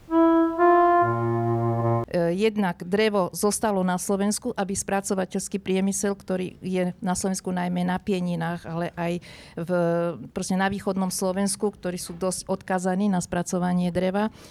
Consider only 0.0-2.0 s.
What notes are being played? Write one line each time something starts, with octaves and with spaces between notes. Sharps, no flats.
E4
F4
A#2
A#2